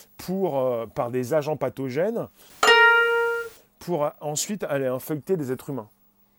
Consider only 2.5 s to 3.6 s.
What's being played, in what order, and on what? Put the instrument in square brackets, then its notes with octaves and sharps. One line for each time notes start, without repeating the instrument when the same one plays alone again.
[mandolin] A#4 F6